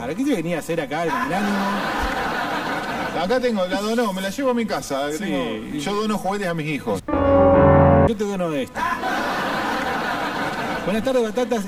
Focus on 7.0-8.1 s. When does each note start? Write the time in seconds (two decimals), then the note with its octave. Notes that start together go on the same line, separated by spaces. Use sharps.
7.08 D4
7.12 F1 C#4
7.33 G3
7.54 F2 D3 G3
7.74 A#3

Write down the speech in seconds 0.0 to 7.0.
Claro, ¿qué te venía a hacer acá el? Acá tengo, la donó, me la llevo a mi casa. Sí. Tengo- yo dono juguetes a mis hijos.